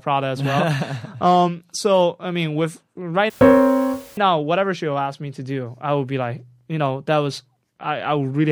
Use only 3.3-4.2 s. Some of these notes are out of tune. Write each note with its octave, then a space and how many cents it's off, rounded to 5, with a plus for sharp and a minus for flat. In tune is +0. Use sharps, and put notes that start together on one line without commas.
C4 +0 A#4 +30 C#5 +0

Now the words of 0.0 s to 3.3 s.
product as well." um, so I mean, with right